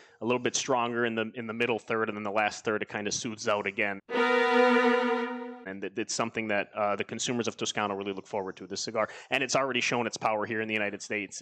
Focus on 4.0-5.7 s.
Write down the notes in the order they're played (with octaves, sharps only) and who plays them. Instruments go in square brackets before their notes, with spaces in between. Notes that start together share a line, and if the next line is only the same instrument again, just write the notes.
[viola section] B3 A#4